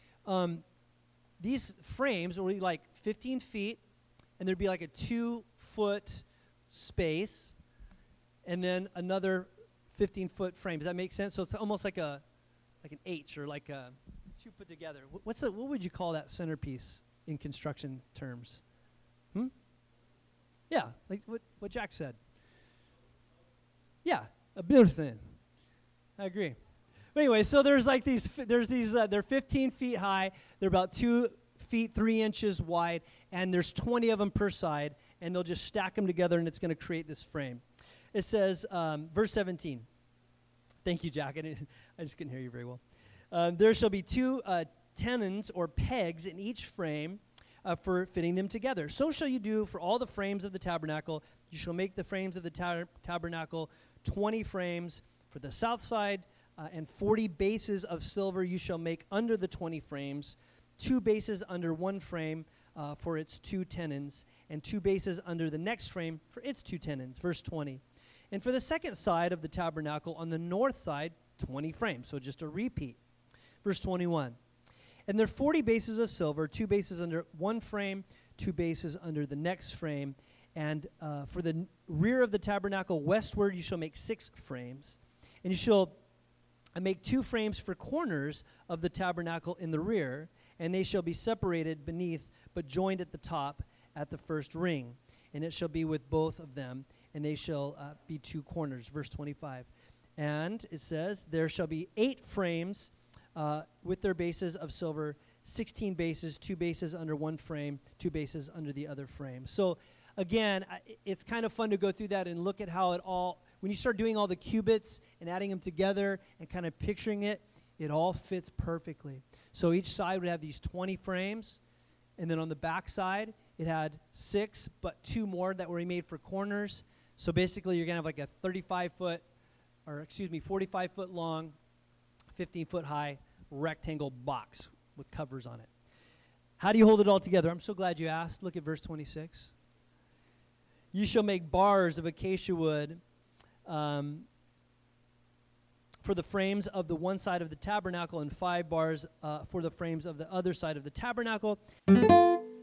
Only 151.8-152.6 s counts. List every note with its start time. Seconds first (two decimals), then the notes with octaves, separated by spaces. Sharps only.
151.88 G3
151.95 B3
152.02 A4
152.09 F4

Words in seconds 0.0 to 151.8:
um, these frames will be like 15 feet, and there'd be like a two foot space, and then another 15 foot frame. Does that make sense? So it's almost like a like an H or like a two put together. What's the, what would you call that centerpiece in construction terms? Hmm? Yeah, like what, what Jack said. Yeah, a building. I agree. But anyway, so there's like these, there's these, uh, they're 15 feet high, they're about two feet, three inches wide, and there's 20 of them per side, and they'll just stack them together, and it's going to create this frame. It says, um, verse 17. Thank you, Jack. I, I, just couldn't hear you very well. Um, there shall be two uh, tenons or pegs in each frame uh, for fitting them together. So shall you do for all the frames of the tabernacle. You shall make the frames of the tab- tabernacle 20 frames for the south side, uh, and 40 bases of silver you shall make under the 20 frames, two bases under one frame uh, for its two tenons, and two bases under the next frame for its two tenons. Verse 20. And for the second side of the tabernacle, on the north side, 20 frames. So just a repeat. Verse 21. And there are 40 bases of silver, two bases under one frame, two bases under the next frame. And uh, for the rear of the tabernacle westward, you shall make six frames. And you shall uh, make two frames for corners of the tabernacle in the rear, and they shall be separated beneath, but joined at the top at the first ring. And it shall be with both of them, and they shall uh, be two corners. Verse 25. And it says, There shall be eight frames uh, with their bases of silver, 16 bases, two bases under one frame, two bases under the other frame. So again, it's kind of fun to go through that and look at how it all, when you start doing all the cubits and adding them together and kind of picturing it, it all fits perfectly. So each side would have these 20 frames, and then on the back side, it had six, but two more that were made for corners. So basically, you're going to have like a 35 foot, or excuse me, 45 foot long, 15 foot high rectangle box with covers on it. How do you hold it all together? I'm so glad you asked. Look at verse 26. You shall make bars of acacia wood. Um, for the frames of the one side of the tabernacle, and five bars uh, for the frames of the other side of the tabernacle,